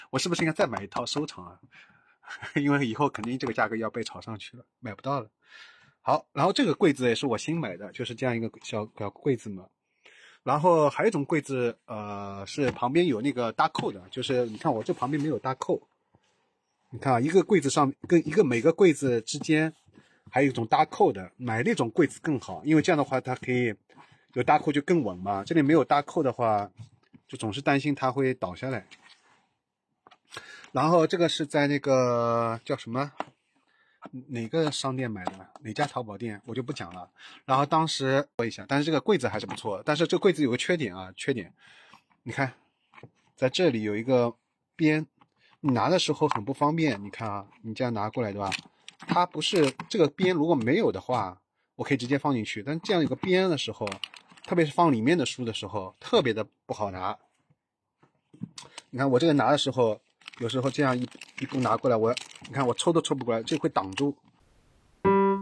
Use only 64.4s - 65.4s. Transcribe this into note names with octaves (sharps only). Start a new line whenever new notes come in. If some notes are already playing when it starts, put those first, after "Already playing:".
G3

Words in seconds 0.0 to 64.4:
我是不是应该再买一套收藏啊？因为以后肯定这个价格要被炒上去了，买不到了。好，然后这个柜子也是我新买的，就是这样一个小小柜子嘛。然后还有一种柜子，呃，是旁边有那个搭扣的，就是你看我这旁边没有搭扣。你看啊，一个柜子上跟一个每个柜子之间还有一种搭扣的，买那种柜子更好，因为这样的话它可以。有搭扣就更稳嘛，这里没有搭扣的话，就总是担心它会倒下来。然后这个是在那个叫什么哪个商店买的，哪家淘宝店我就不讲了。然后当时说一下，但是这个柜子还是不错。但是这个柜子有个缺点啊，缺点，你看在这里有一个边，你拿的时候很不方便。你看啊，你这样拿过来对吧？它不是这个边如果没有的话，我可以直接放进去。但这样有个边的时候。特别是放里面的书的时候，特别的不好拿。你看我这个拿的时候，有时候这样一一步拿过来，我你看我抽都抽不过来，这会挡住，